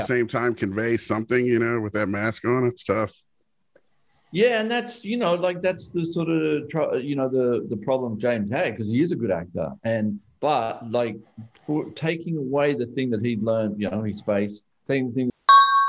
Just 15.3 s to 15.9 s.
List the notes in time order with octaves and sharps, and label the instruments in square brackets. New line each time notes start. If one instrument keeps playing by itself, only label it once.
[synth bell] C#6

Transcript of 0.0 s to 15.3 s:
the same time convey something, you know, with that mask on. It's tough. Yeah, and that's you know like that's the sort of you know the the problem James had because he is a good actor, and but like for taking away the thing that he'd learned, you know, his face, taking the thing